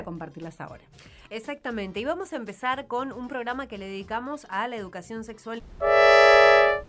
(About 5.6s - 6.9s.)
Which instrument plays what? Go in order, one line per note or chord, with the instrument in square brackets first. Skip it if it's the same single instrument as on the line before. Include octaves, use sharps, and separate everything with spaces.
[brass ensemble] G#4 A#4 C#5 D5 E5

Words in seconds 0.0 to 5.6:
a compartirlas ahora. Exactamente, y vamos a empezar con un programa que le dedicamos a la educación sexual